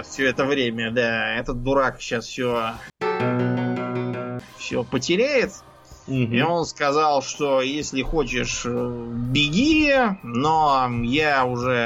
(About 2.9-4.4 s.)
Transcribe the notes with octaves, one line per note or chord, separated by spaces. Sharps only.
F#3 G4 A4
B2
F#3
F#3
B2
F#3
B2